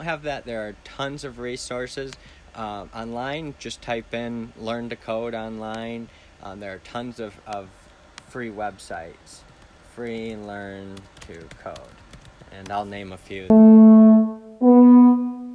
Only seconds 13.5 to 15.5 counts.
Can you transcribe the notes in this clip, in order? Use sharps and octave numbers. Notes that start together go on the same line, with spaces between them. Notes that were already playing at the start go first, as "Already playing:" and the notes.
Already playing: A3
B3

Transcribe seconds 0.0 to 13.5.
have that, there are tons of resources uh, online. Just type in Learn to Code online. Um, there are tons of, of free websites, free learn to code. And I'll name a few